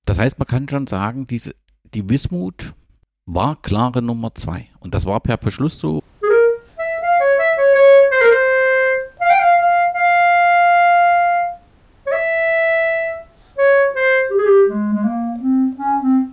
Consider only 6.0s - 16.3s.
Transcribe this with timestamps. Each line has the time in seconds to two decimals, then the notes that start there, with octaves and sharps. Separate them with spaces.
6.23 G#4
6.30 A#4
6.79 E5
7.02 F5
7.21 C#5
7.39 E5
7.58 C#5
7.75 C#5
8.12 C5
8.21 A#4
8.31 C5
9.21 F5
9.30 G5
9.40 F5
9.58 F5
9.94 F5
12.07 C#5
12.12 E5
13.58 C#5
13.95 C5
14.30 G4
14.38 G#4
14.46 G4
14.68 G#3
14.94 G#3
15.04 A#3
15.40 C4
15.77 C#4
16.01 C4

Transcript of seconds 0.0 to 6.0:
Das heißt, man kann schon sagen, diese, die Wismut war klare Nummer zwei. Und das war per Beschluss so.